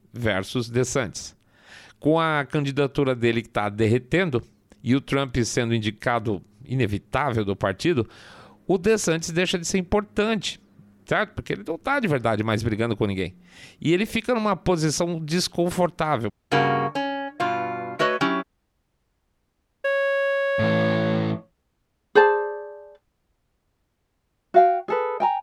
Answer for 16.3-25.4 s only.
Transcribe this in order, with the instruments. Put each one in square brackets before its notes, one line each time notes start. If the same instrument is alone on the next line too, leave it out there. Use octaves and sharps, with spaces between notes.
[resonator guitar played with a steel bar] G2 C#3 G3 A#3 F#4
C#4
G2 B2 F4
A3 F#4 B4 C#5 D#5
F#3 C#4 E4 G4
[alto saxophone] C#5
[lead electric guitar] A2 E3
[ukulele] G#4 C5 D5 A5
F#4 F5 G5
G#4 A4 B4
G5 G#5 A#5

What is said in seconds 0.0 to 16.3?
versus DeSantis. Com a candidatura dele que está derretendo e o Trump sendo indicado inevitável do partido, o DeSantis deixa de ser importante. Certo? Porque ele não está de verdade mais brigando com ninguém. E ele fica numa posição desconfortável,